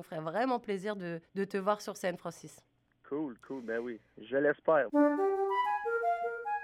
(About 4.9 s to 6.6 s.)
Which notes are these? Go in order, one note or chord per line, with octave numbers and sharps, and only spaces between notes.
D4
G4
G4
B5
G#5
A#4
F5
A#4
G#5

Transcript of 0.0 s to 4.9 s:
ferait vraiment plaisir de, de te voir sur scène, Francis. Cool, cool. Ben oui, je l'espère,